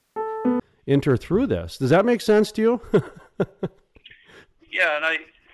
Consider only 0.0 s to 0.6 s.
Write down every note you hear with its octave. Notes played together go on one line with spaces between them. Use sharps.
A4
B3